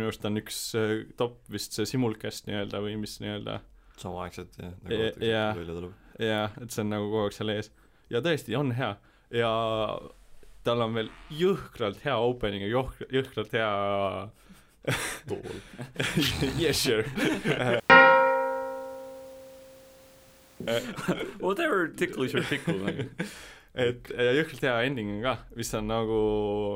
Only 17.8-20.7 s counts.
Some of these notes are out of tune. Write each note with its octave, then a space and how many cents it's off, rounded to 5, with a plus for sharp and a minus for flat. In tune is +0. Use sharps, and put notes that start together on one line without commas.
C4 +20 A#4 +20